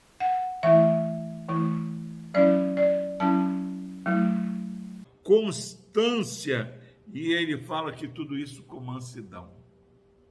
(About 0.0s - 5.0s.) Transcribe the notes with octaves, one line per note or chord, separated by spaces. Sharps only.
F#5
E3 A3 E4 E5
E3 A3 E4
F#3 C#4 E4 D5
D5
F#3 C#4 E4 A5
F#3 A3 E4